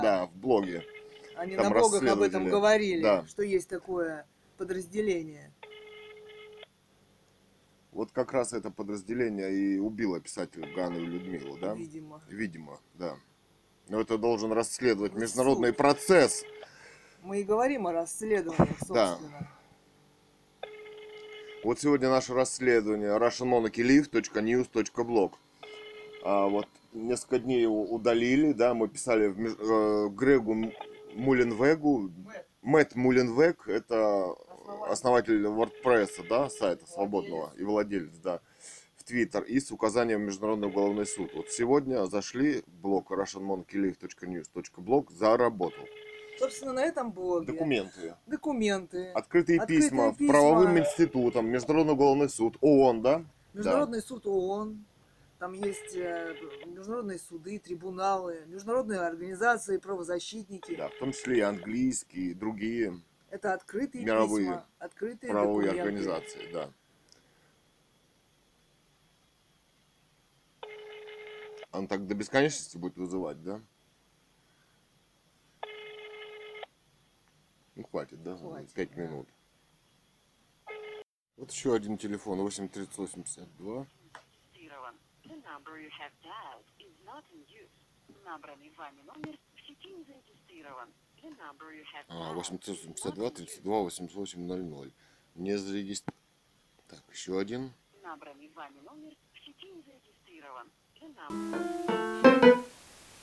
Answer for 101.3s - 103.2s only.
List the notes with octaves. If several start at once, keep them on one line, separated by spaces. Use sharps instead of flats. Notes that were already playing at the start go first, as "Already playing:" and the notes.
Already playing: G#3 E4
F4
A3
B3 C4 C5
B3 B4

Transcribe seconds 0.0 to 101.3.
Да, в блоге. Они там на блогах об этом говорили, Да. что есть такое подразделение. Вот как раз это подразделение и убило писателя Гану и Людмилу, да? Видимо. Видимо, да. Но это должен расследовать международный суд. процесс. Мы и говорим о расследованиях, Да. собственно. Вот сегодня наше расследование russianmonarchylive.news.blog. А вот несколько дней его удалили, да, мы писали в э, Грегу Муленвегу. Мэтт Муленвег– это основатель WordPress, да, сайта свободного и владелец, да, в Твиттер и с указанием в Международный уголовный суд. Вот сегодня зашли в блог russianmonarchylive.news.blog, заработал. Собственно, на этом блоге Документы. документы. Открытые, Открытые письма, письма. правовым институтам, Международный уголовный суд, ООН, да? Международный суд ООН, Там есть э, международные суды, трибуналы, международные организации, правозащитники. Да, в том числе и английские, и другие Это открытые Мировые письма, открытые правовые документы. организации, да. Он так до бесконечности будет вызывать, да? Ну, хватит, да? Хватит, 5 да. минут. Вот еще один телефон, 83852. Набранный вами номер в сети не зарегистрирован. А, 872 32 88 00. Не зарегистрирован. Так, еще один. Набранный вами номер в сети не зарегистрирован.